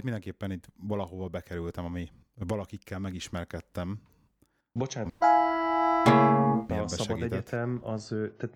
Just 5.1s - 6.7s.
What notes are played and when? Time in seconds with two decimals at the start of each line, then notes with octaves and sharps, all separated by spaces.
5.22 E4 F5 G#5
6.06 A2 C#3 A#3